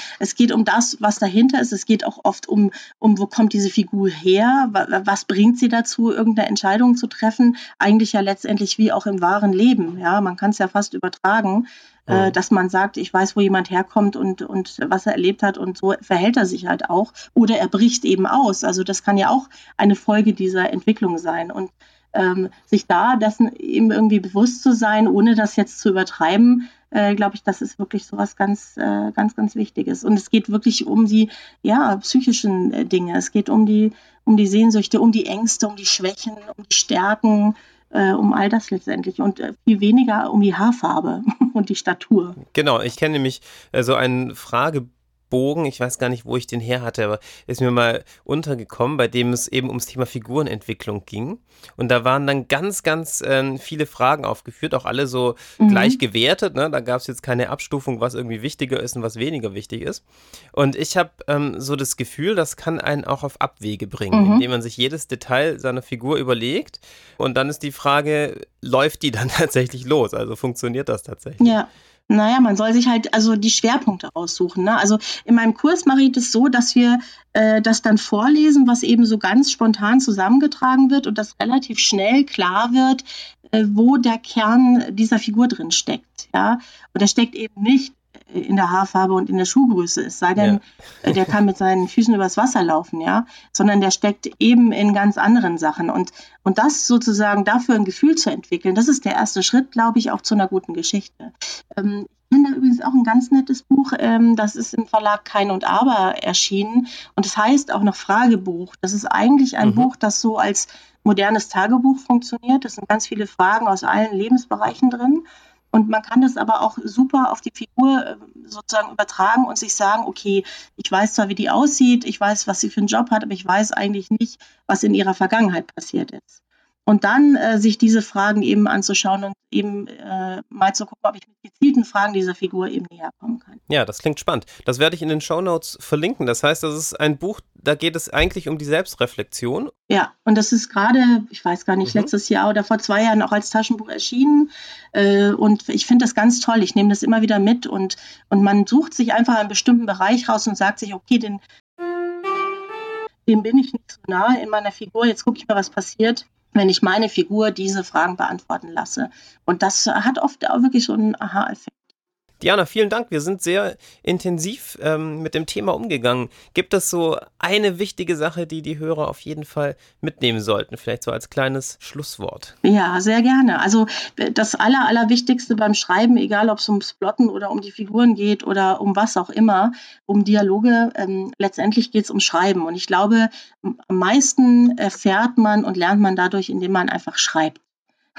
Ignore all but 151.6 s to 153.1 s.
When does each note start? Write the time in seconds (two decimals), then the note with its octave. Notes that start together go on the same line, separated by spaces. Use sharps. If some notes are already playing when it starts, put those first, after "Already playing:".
151.79 F4
152.24 G4
152.70 A4